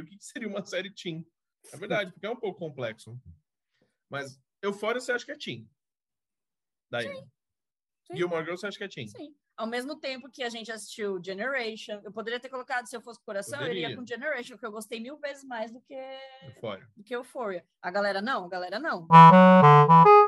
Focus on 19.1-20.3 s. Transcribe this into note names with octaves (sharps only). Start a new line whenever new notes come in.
E3
F#3
D3
E3
G#4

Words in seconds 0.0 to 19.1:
O que seria uma série teen? É verdade, porque é um pouco complexo. Mas Euphoria você acha que é teen? Daí. Sim. Gilmore Girls você acha que é teen? Sim. Ao mesmo tempo que a gente assistiu Generation, eu poderia ter colocado Se Eu Fosse Coração, eu iria Poderia. com Generation, que eu gostei mil vezes mais do que, Euphoria. do que Euphoria. A galera não, a galera não.